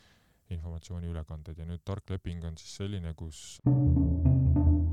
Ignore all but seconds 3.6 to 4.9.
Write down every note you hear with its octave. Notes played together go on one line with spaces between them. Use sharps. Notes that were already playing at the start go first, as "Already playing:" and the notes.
C3 D4
E2
C#4
E2
C3 C4
E2
D4
E2